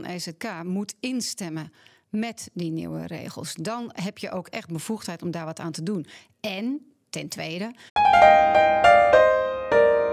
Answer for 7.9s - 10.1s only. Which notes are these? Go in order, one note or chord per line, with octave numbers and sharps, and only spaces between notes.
G#5
G5
F5
D#5 G5
D#5 G5
D5 F5
C5 D#5
A#4 D5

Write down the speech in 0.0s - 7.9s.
EZK, moet instemmen met die nieuwe regels. Dan heb je ook echt bevoegdheid om daar wat aan te doen. En Ten tweede,